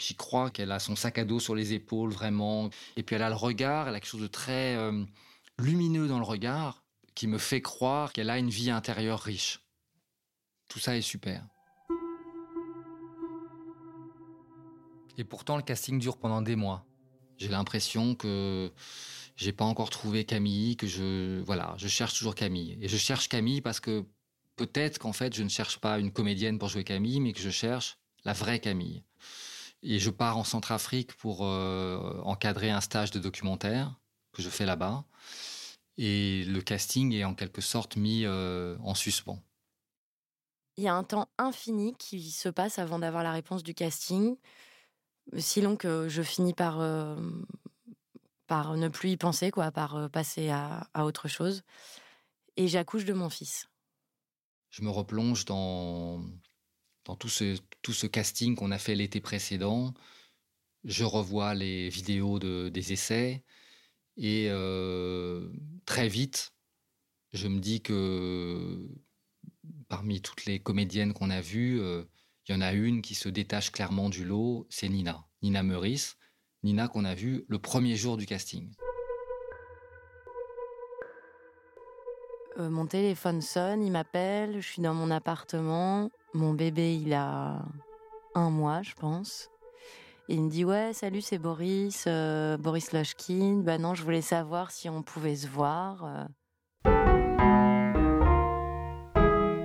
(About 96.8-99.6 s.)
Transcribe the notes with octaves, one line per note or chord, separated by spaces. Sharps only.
G3 D4 G4 A4 B4
B3 D#4 F#4
B2 G#3
C2 D#3
D2 F4 A#4
E3 G3 E4 G#4